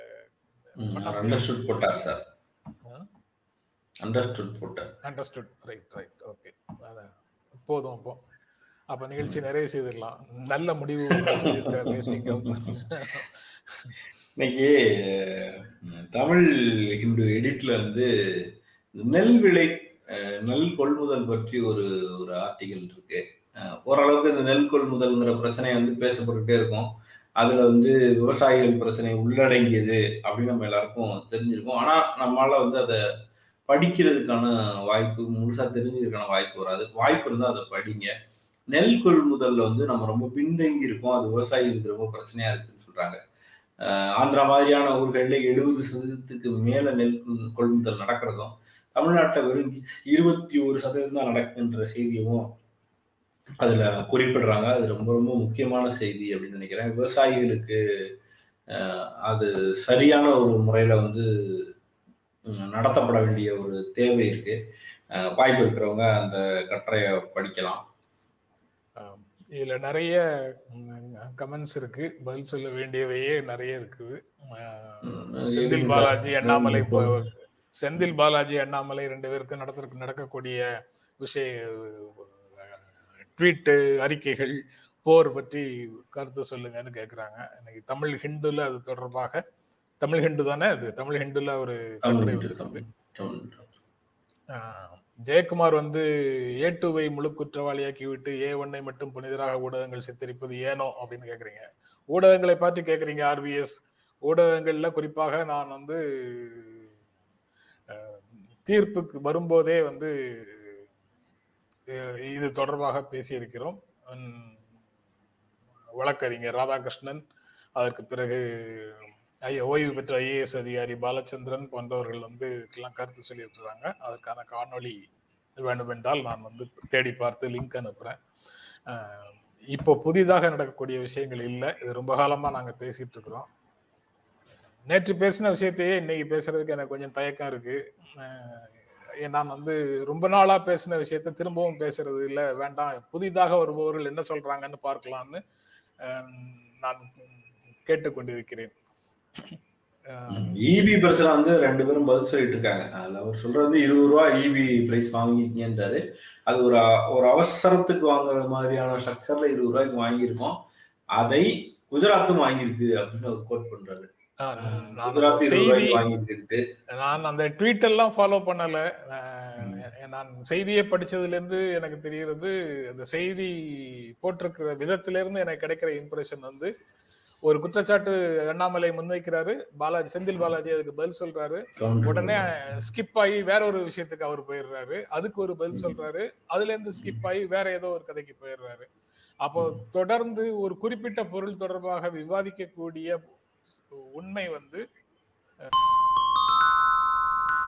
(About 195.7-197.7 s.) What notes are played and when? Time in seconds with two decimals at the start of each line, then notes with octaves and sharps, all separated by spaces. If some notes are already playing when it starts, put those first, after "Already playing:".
195.73 C6
196.17 C#6
196.36 D#6
196.49 E6
196.61 F#6
197.49 F#6